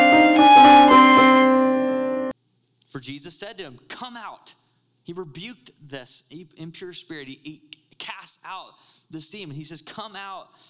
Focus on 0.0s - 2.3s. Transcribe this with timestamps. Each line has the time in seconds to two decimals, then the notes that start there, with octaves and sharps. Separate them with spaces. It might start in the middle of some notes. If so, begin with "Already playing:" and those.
Already playing: C4 D4 F5
0.12 D#4
0.38 D4 G#5
0.56 C4
0.64 D4
0.90 C4 C6
1.17 C4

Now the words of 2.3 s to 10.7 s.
For Jesus said to him, Come out. He rebuked this impure spirit. He, he cast out this demon. He says, Come out